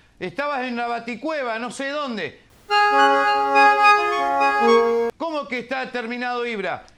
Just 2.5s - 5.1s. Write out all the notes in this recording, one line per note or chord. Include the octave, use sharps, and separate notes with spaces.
G#4 F6
C#4
F#6
G#4
F6
C#4
G#4 D#6
G#4
D#6
F4
C#6
C#4
G#4 D#6
A#3
C#6
A#3